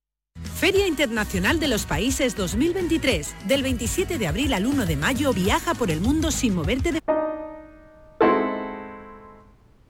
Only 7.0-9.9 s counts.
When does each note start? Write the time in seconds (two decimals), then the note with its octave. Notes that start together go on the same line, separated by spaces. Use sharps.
7.08 D4 D#4 D#5 A#5
8.21 G#3 C4 D#4 E4 F#4 A4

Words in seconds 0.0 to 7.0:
Feria Internacional de los Países 2023. Del 27 de abril al 1 de mayo viaja por el mundo sin moverte de